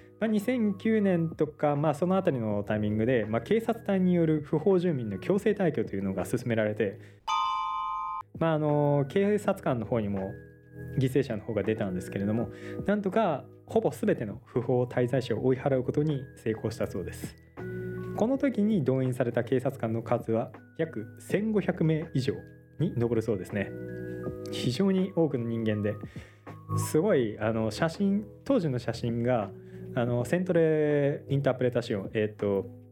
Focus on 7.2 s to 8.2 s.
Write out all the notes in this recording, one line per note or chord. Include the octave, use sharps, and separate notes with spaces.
A5 A#5 C6 D#6 D7